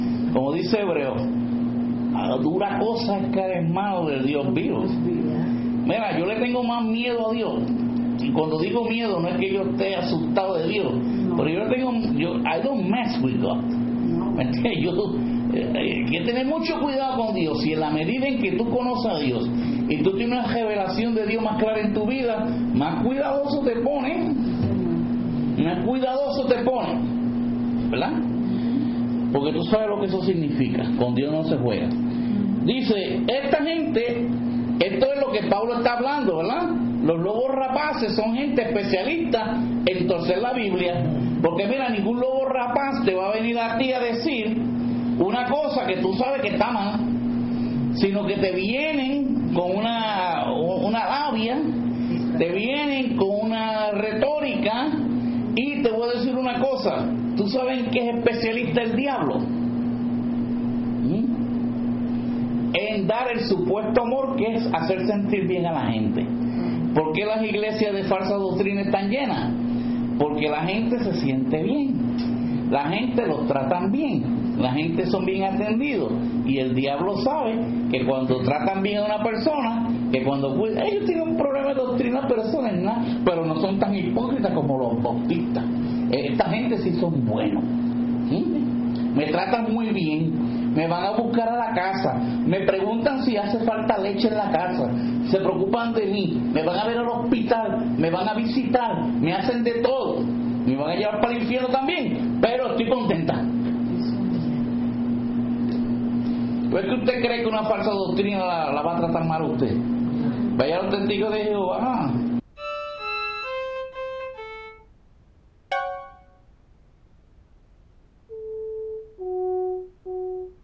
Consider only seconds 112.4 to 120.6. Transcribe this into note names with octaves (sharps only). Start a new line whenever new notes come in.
D5 E6
G#4 E6
C5
C5
A4
C#5 F#5 G5 C#6
A4
F#4
F#4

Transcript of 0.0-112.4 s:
Como dice Hebreo, a dura cosa es que eres malo del Dios vivo. Mira, yo le tengo más miedo a Dios. Y cuando digo miedo, no es que yo esté asustado de Dios, pero yo le tengo, yo, I don't mess with God. Yo, eh, hay que tener mucho cuidado con Dios. Y en la medida en que tú conoces a Dios y tú tienes una revelación de Dios más clara en tu vida, más cuidadoso te pone. Más cuidadoso te pone. ¿Verdad? Porque tú sabes lo que eso significa. Con Dios no se juega. Dice, esta gente, esto es lo que Pablo está hablando, ¿verdad? Los lobos rapaces son gente especialista en torcer la Biblia. Porque mira, ningún lobo rapaz te va a venir a ti a decir una cosa que tú sabes que está mal, sino que te vienen con una, una labia, te vienen con una retórica y te voy a decir una cosa, ¿tú sabes qué es especialista el diablo? ¿Mm? En dar el supuesto amor que es hacer sentir bien a la gente. ¿Por qué las iglesias de falsa doctrina están llenas? Porque la gente se siente bien, la gente los tratan bien, la gente son bien atendidos y el diablo sabe que cuando tratan bien a una persona, que cuando ellos tienen un problema de doctrina, pero eso es nada, pero no son tan hipócritas como los bautistas. Esta gente sí son buenos. Me tratan muy bien, me van a buscar a la casa, me preguntan si hace falta leche en la casa, se preocupan de mí, me van a ver al hospital, me van a visitar, me hacen de todo, me van a llevar para el infierno también, pero estoy contenta. ¿Pues que usted cree que una falsa doctrina la, va a tratar mal a usted? Vaya los testigos de Jehová.